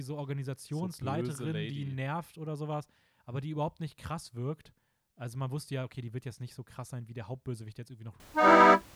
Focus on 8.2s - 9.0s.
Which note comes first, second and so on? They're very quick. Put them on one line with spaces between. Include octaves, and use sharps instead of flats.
D#4 B3 G3 E4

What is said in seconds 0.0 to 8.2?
so Organisationsleiterin, böse die nervt oder sowas, aber die überhaupt nicht krass wirkt. Also man wusste ja, okay, die wird jetzt nicht so krass sein, wie der Hauptbösewicht jetzt irgendwie noch